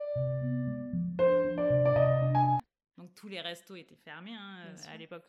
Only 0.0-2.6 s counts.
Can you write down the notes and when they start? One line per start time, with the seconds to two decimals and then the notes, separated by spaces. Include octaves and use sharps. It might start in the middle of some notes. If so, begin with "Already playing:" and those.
Already playing: D5
0.16 C3
0.41 B3
0.67 G#3
0.93 F3
1.19 D4 C5
1.44 D4
1.58 D5
1.70 C3
1.85 D5
1.96 C3 D#5
2.22 D4
2.35 G#5